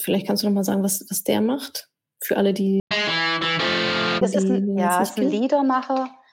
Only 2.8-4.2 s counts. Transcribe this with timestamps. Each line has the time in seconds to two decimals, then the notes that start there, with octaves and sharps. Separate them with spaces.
2.91 G#3
3.07 E3
3.42 E3
3.59 F3 A3